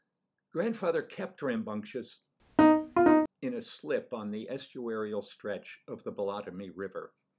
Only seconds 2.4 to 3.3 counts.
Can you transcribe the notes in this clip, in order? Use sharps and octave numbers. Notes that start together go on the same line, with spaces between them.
D#4
F4
D#4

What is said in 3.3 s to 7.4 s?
in a slip on the estuarial stretch of the Bolotomy River